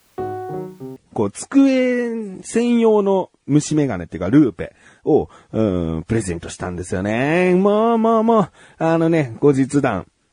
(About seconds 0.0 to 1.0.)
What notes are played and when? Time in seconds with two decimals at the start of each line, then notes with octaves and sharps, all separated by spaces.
0.18 G#2 F#4
0.49 D#3 F#3
0.80 C3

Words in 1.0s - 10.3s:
こう、机専用の虫眼鏡っていうか、ルーペを、うん、プレゼントしたんですよね。もう、もう、もう、あのね、後日談。